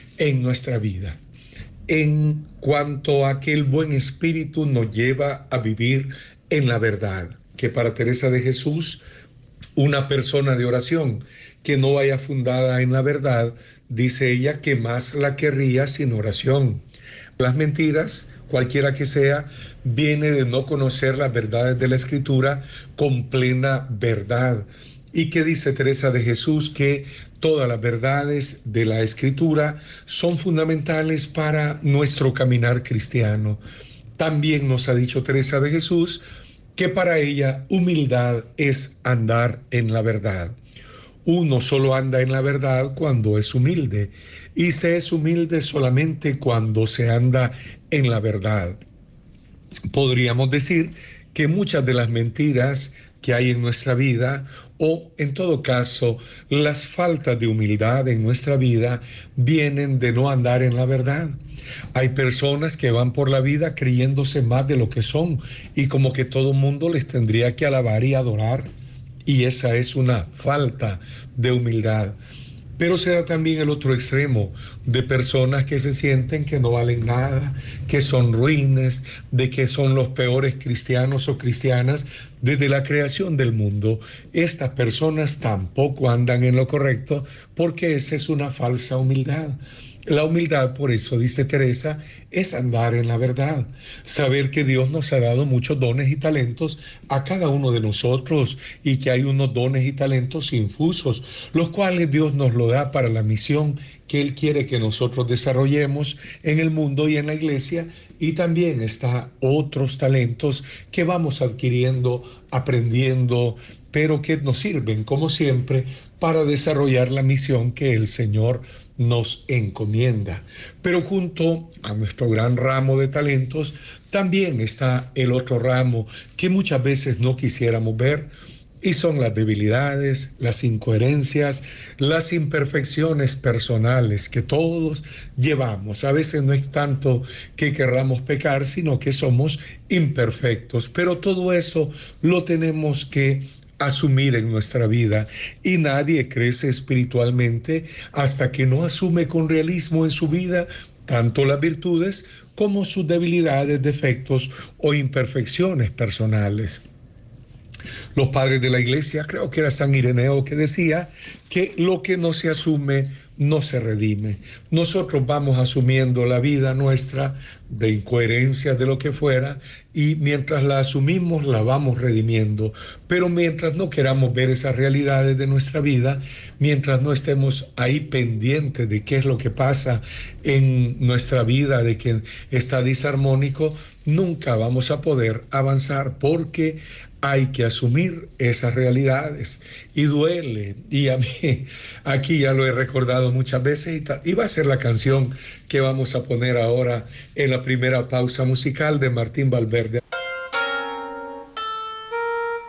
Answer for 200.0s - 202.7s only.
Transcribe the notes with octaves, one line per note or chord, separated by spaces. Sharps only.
C5 F5
C4 C#4 A#4
A4
A#4